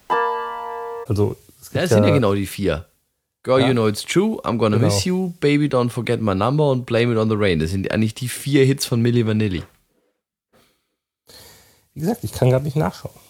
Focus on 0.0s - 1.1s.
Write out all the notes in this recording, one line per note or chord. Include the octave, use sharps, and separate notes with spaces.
A#3 A5 B5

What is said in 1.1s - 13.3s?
Also, Das sind ja genau die vier. Girl, Ja. You Know It's True, I'm Gonna Genau. Miss You, Baby Don't Forget My Number und Blame It on the Rain. Das sind eigentlich die vier Hits von Milli Vanilli. Wie gesagt, ich kann gerade nicht nachschauen.